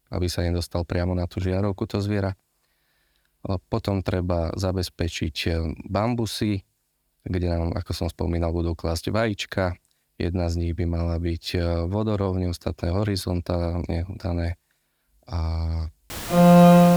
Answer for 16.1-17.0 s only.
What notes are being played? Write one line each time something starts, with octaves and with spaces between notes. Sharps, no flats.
F3